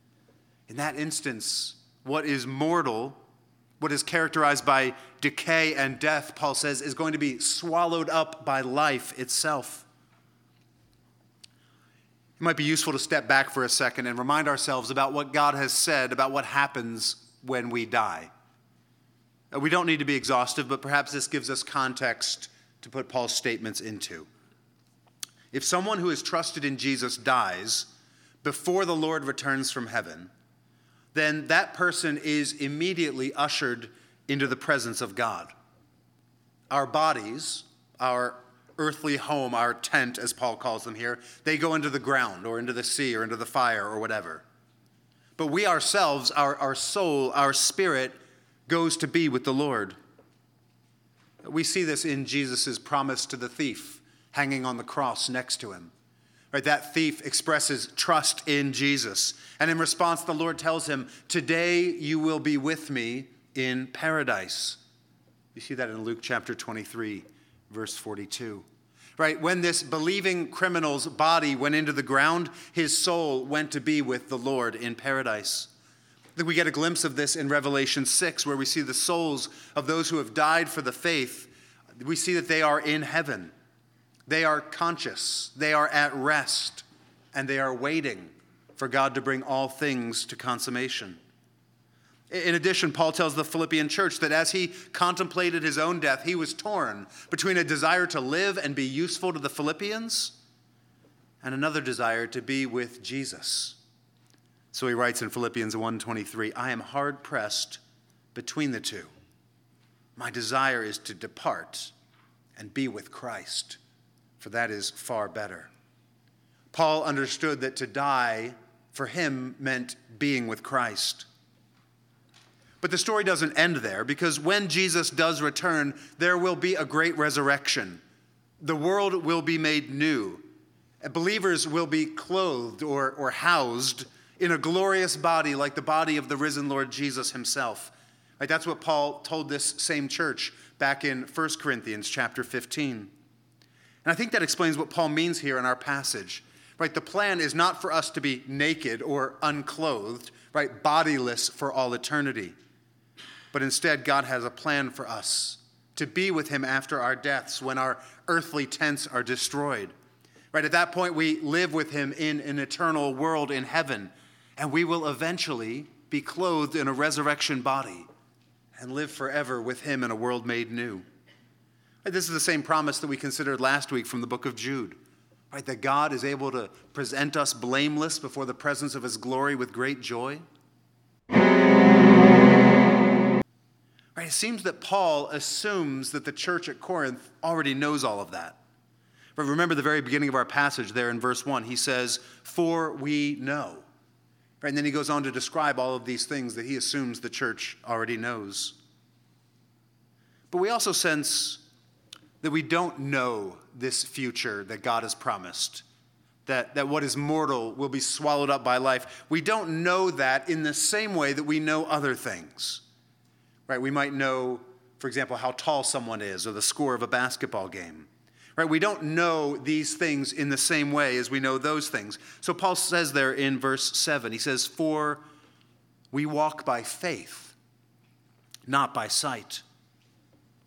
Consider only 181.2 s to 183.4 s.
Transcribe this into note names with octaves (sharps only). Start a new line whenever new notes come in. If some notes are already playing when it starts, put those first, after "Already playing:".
C3 F#3 G#3 B3 C4